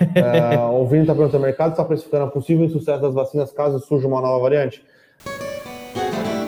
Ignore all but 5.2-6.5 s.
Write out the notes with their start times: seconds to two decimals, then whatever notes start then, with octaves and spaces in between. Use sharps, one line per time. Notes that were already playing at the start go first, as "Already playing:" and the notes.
5.26 C#5
5.41 D5
5.66 B3
5.95 C4 F#4 G#4 A4 F#5
6.11 E3 F3 G3 A3 C5
6.24 A3 D4 E4 G4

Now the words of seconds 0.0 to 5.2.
é, o Vini está perguntando: o mercado está precificando o possível sucesso das vacinas caso surja uma nova variante?